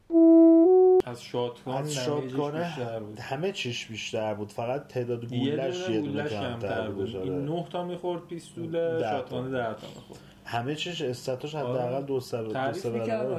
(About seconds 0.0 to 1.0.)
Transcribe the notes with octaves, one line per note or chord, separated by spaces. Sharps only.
E4
F#4